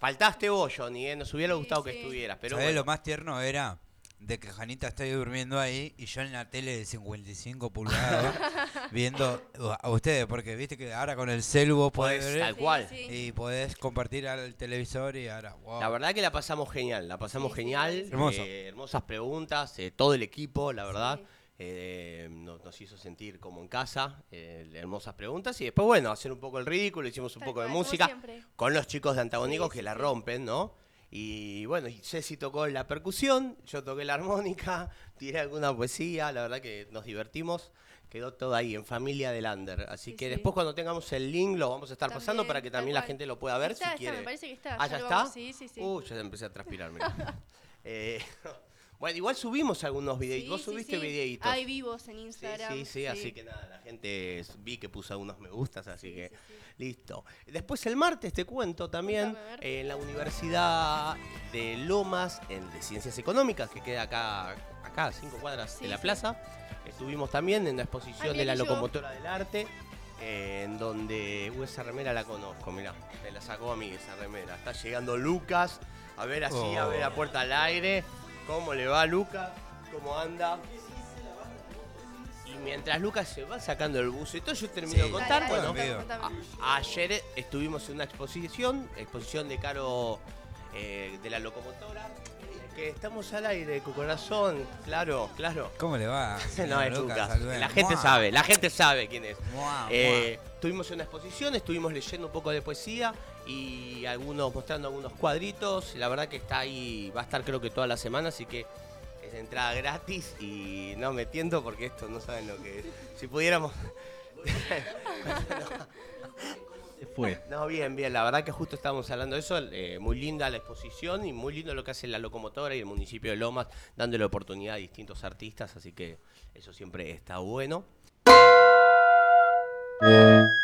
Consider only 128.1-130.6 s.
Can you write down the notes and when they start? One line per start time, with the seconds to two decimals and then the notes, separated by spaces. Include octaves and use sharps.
128.27 B4 F5 C6
130.02 A2 D#5 G#6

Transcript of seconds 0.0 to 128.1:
Faltaste vos, Johnny, ¿eh? nos hubiera Sí, gustado que estuvieras, pero ¿Sabés bueno. lo más tierno era? De que Janita está ahí durmiendo ahí y yo en la tele de 55 pulgadas viendo a ustedes, porque viste que ahora con el celu vos podés Podés, ver tal cual. Sí. y podés compartir al televisor y ahora, wow. La verdad que la pasamos genial, la pasamos Sí, sí, genial. eh, hermosas preguntas, eh, todo el equipo, la verdad. Sí. eh, nos, nos hizo sentir como en casa, eh, hermosas preguntas. Y después, bueno, hacer un poco el ridículo, hicimos un Tal poco de cual, música siempre. con los chicos de Antagónicos Sí, que la rompen, ¿no? Y bueno, y Ceci tocó la percusión, yo toqué la armónica, tiré alguna poesía, la verdad que nos divertimos, quedó todo ahí, en familia de Lander. Así Sí, que sí. después cuando tengamos el link lo vamos a estar pasando para que también la gente lo pueda ver Está, si está, quiere. me parece que está, Ah, ya ¿ya lo está? vamos- sí, sí, sí. Uh, ya empecé a transpirar, mira. Eh, bueno, igual subimos algunos videitos. Sí, Vos sí, subiste sí. videitos. Hay vivos en Sí, Instagram. sí, sí, así que nada, la gente vi que puso algunos me gustas, así Sí, que sí, sí. listo. Después el martes te cuento también a eh, en la Universidad de Lomas, en, de Ciencias Económicas, que queda acá, acá a cinco cuadras Sí, de la sí. plaza. Estuvimos también en la exposición Ay, de la locomotora del arte. eh, en donde uh, esa remera la conozco, mirá, me la sacó a mí esa remera. Está llegando Lucas, a ver así, a Oh. ver la puerta al aire. ¿Cómo le va Lucas? ¿Cómo anda? Y mientras Lucas se va sacando el buzo y todo, yo termino de Sí. contar. Dale, dale, bueno, Video. contame, contame. a- ayer estuvimos en una exposición, exposición de Caro eh, de la locomotora. Que estamos al aire, corazón, claro, claro. ¿Cómo le va? No, es Lucas. La gente Mua. sabe, la gente sabe quién es. Mua, Eh, Estuvimos en una exposición, estuvimos leyendo un poco de poesía y algunos mostrando algunos cuadritos. La verdad que está ahí, va a estar creo que toda la semana, así que Es entrada gratis y no me tiento porque esto no saben lo que es. Si pudiéramos. Se fue. No, bien, bien. La verdad que justo estábamos hablando de eso. eh, muy linda la exposición y muy lindo lo que hace la locomotora y el municipio de Lomas, dándole oportunidad a distintos artistas. Así que eso siempre está bueno.